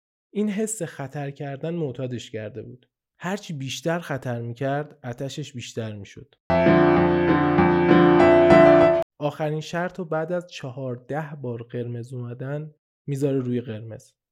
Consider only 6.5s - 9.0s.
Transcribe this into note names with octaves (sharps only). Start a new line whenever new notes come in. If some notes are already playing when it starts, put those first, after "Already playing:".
Already playing: F2 E5
D3 F3
F2
D3 F3
F2
D3 F3
F2 E5
D3 F3 E5
D5
E5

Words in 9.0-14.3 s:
آخرین شرط و بعد از چهارده بار قرمز اومدن می‌ذاره روی قرمز.